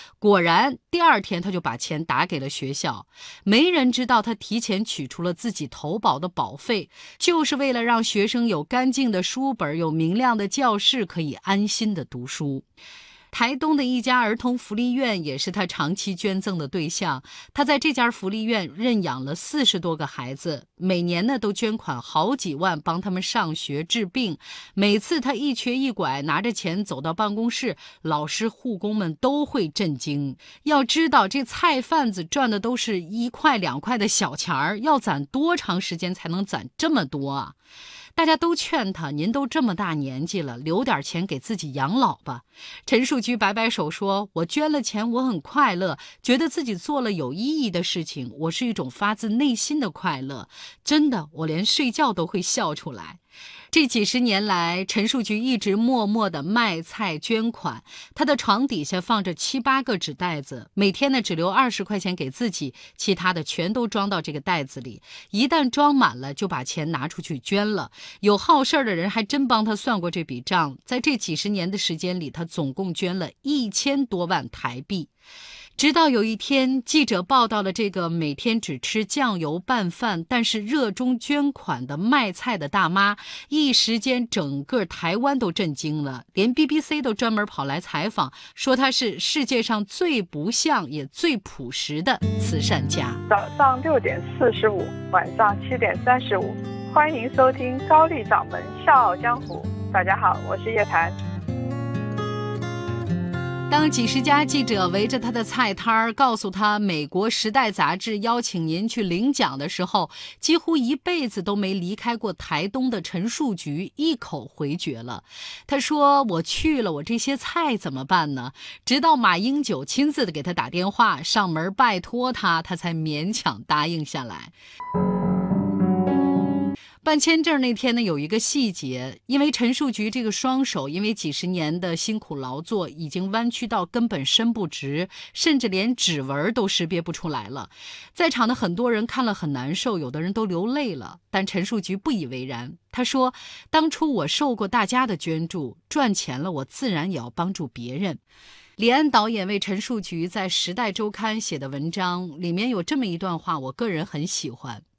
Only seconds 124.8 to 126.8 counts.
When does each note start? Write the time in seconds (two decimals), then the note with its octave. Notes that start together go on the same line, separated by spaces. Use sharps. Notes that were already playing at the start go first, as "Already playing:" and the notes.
Already playing: B5
124.94 F#1
125.23 F#2
125.50 G2
125.80 F#3
126.07 C#4
126.36 G2